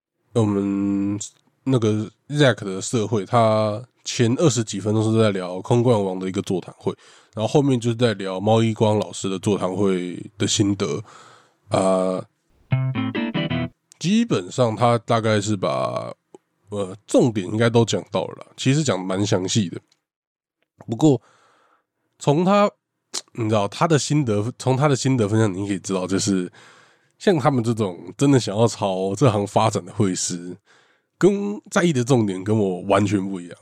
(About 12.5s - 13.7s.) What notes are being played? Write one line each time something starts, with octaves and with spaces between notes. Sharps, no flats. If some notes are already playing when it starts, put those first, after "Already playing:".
C3
A2 C4
A3 A#3 D4 E4 G4
D3 E3 G3 B3 E4 D5
F2 B2 E3 F3 B3 E4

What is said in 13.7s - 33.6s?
基本上他大概是把呃重点应该都讲到了，其实讲蛮详细的。不过从他你知道他的心得，从他的心得分享，你可以知道就是。像他们这种真的想要朝这行发展的会师，跟在意的重点跟我完全不一样。